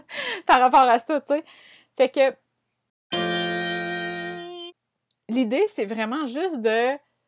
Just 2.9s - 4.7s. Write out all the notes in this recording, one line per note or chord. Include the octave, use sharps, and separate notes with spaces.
F2 A2 F4 G4 A#4 D#5 G5